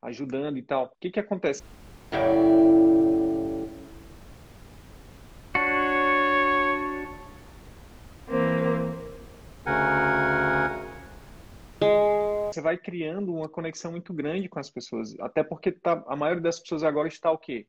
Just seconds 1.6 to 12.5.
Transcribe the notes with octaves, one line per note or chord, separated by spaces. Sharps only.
F#2 A2 C#3 E4 G4 D5
D4 F#4 C#5
E3 A#3 C4
D2 C#3 A#4 F#5 G#5
G#3